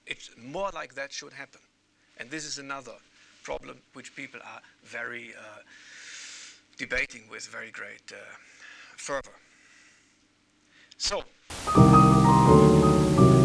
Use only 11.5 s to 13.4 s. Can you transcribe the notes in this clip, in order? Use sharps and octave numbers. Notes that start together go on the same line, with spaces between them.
D#6
C2 C3 D#3 G3 D6
D#6
D6
A#5
C6
D#2 D3 F#3 A3 C6
D#6
C2 C3 D#3 F#3 D6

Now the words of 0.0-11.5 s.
It's more like that should happen. And this is another problem which people are very uh, debating with very great uh, fervor. So,